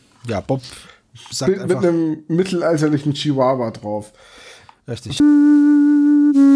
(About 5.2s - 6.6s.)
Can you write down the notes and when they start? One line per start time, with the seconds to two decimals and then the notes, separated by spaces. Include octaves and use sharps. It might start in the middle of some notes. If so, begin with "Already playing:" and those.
Already playing: D4
6.33 C#4